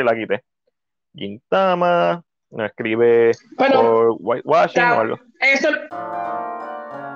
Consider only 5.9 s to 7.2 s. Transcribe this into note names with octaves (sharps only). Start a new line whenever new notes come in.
A2 F3 D4 F4
C5 G5
A3 A#3 D#4
F#4 D5 F#5
C#3 C#4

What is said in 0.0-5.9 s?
y la quité. Gintama, no escribe Pero, por whitewashing o algo. eso,